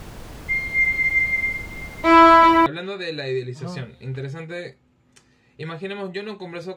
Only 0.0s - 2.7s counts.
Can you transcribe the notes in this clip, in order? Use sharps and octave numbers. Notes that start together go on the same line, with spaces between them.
C7
E4 B5